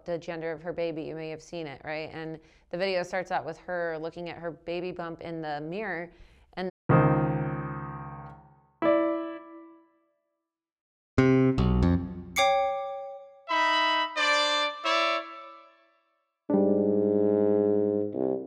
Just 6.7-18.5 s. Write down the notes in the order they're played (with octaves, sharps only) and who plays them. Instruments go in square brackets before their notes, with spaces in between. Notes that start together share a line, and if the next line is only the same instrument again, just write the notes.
[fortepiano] C#2 D#3 C5
E4 D5
[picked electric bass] C3
B1
F2
[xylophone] C#5 G5 D6 C7 C#7
[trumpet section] D#4 E5 B5
D4 C5 D5
E4 C#5 D5 E5
[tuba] G#2 [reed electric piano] G3 D4
[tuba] C2